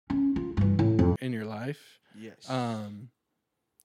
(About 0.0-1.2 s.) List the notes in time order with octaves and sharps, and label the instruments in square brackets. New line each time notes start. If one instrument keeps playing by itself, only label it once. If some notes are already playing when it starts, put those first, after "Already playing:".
[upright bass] C#4
F4
G2 E3
A2
F2